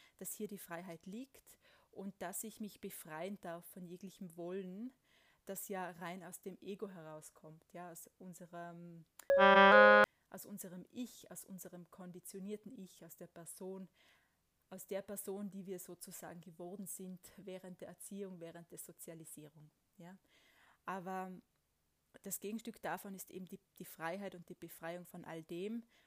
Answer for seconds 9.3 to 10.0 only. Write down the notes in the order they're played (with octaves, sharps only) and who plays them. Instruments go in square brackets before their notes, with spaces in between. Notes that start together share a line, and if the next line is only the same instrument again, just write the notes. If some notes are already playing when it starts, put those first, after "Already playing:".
Already playing: [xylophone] C#5
[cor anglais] G3
G3
[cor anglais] G#3 [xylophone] C5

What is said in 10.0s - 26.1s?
aus unserem Ich, aus unserem konditionierten Ich, aus der Person, aus der Person, die wir sozusagen geworden sind während der Erziehung, während der Sozialisierung. Ja. Aber das Gegenstück davon ist eben die, die Freiheit und die Befreiung von all dem